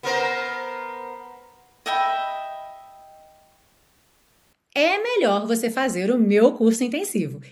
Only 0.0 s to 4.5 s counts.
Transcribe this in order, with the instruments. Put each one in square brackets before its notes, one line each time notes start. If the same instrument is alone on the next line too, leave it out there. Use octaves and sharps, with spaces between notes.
[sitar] B3 A#4 C5
[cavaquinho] D#5 E5 G5 B5